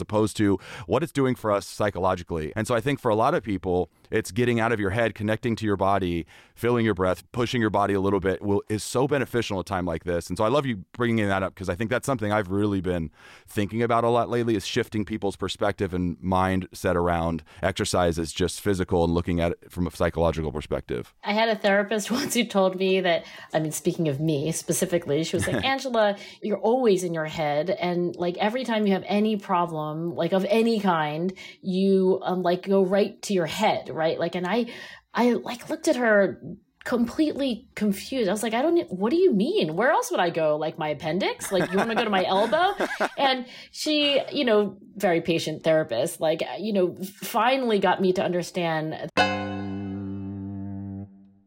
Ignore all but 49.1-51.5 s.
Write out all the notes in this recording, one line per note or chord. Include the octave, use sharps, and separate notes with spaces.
G2 C5 F#5 G#5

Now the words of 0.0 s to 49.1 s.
opposed to what it's doing for us psychologically. And so I think for a lot of people it's getting out of your head connecting to your body feeling your breath pushing your body a little bit will is so beneficial at a time like this and so I love you bringing that up because I think that's something I've really been thinking about a lot lately is shifting people's perspective and mindset around exercise as just physical and looking at it from a psychological perspective. I had a therapist once who told me that, I mean, speaking of me specifically, she was like, Angela, you're always in your head. And like every time you have any problem, like of any kind, you um, like go right to your head, right? Like, and I, I like looked at her completely confused. I was like, I don't, what do you mean? Where else would I go? Like my appendix? Like you want to go to my elbow? And she, you know, very patient therapist, like, you know, finally got me to understand